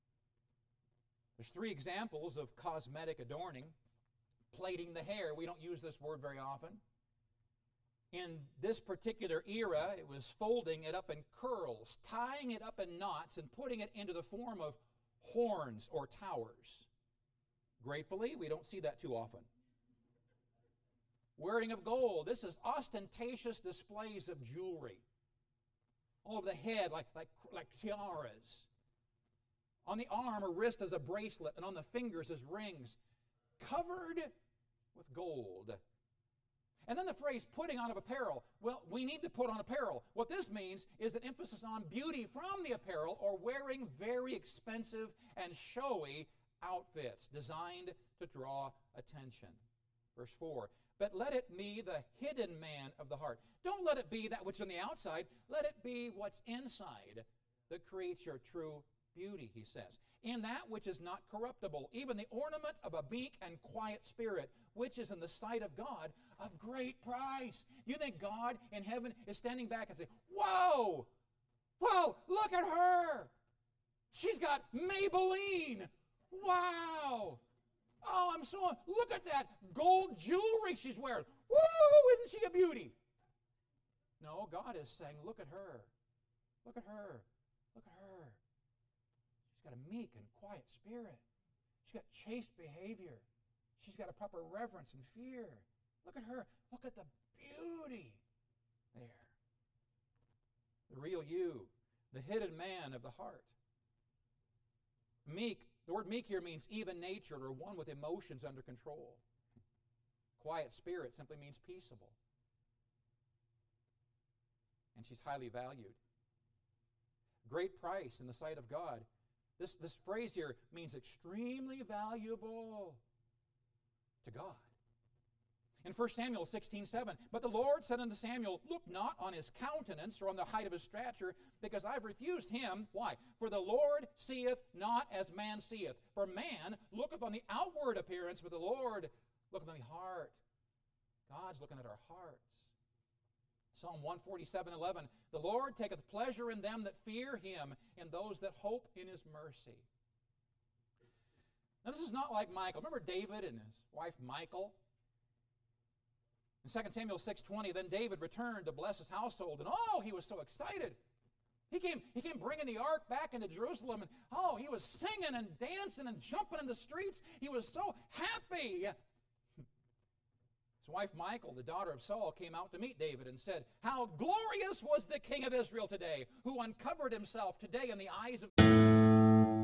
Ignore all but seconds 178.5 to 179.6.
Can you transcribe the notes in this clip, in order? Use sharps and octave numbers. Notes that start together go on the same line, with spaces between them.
A2